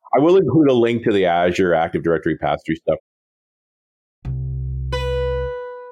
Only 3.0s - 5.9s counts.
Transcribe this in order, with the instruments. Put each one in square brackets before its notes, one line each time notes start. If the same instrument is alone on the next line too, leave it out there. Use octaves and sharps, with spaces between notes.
[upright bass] C2
[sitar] B4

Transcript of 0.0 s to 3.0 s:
I will include a link to the Azure Active Directory pass through stuff.